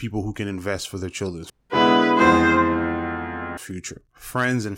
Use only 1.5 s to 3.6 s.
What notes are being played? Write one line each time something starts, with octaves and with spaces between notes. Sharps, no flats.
D3 G#3 B3 E4 B4
F2 E3 G#3 B3 C5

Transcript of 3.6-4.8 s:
future. Friends and